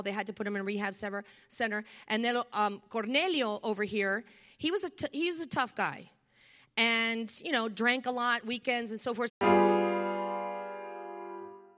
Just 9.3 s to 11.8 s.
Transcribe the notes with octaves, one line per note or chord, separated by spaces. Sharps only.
G3 B3 F4 G#4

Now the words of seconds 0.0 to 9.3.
They had to put him in rehab center. And then um, Cornelio over here, he was a t- he was a tough guy, and you know, drank a lot weekends and so forth.